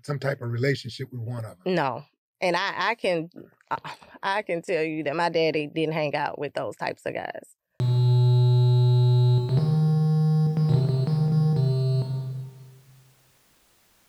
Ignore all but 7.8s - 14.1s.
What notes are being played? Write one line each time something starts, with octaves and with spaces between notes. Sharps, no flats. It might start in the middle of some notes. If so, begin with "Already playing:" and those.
Already playing: B2
C3
D#3
D#3
B2
C3
C3
D#3
D#3
C3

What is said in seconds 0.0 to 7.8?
a- some type of relationship with one of them. No, And I, I can, I can tell you that my daddy didn't hang out with those types of guys.